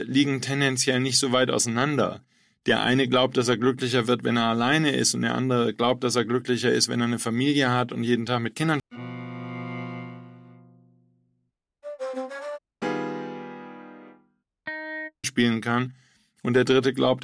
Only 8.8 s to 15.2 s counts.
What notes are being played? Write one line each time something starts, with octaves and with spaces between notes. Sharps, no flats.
B2 F3
D5
C5
C4
C#5
D5
D#3 G3 B3 F4 G#4
D#4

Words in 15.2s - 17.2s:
spielen kann. Und der dritte glaubt,